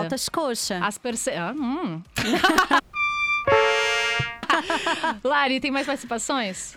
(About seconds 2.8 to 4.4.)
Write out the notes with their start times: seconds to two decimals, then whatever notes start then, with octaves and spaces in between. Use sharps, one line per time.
2.95 D6
3.47 A#3 A4 C#5